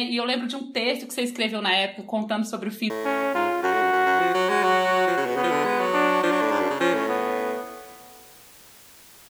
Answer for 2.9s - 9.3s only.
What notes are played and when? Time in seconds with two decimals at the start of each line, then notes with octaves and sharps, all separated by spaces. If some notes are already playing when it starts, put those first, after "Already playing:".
Already playing: A2
3.05 C#4
3.34 G#2 F4
3.63 F#2 F#4
3.73 A2
3.82 F#2
3.92 F#2
4.06 F#2
4.20 F3
4.34 F#3
4.49 G#3 F#4
4.63 F#3
5.07 F3
5.17 C#3
5.26 B2
5.36 C#3 B3
5.43 F3
5.51 D3
5.65 G#3
5.80 F#3
5.94 D4
6.22 F3 D4
6.31 F#3
6.41 A2
6.51 G#2
6.61 F#2
6.70 C#3
6.80 F3 C#4
6.94 A2
7.09 B3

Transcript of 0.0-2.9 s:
E eu lembro de um texto que você escreveu na época contando sobre o fim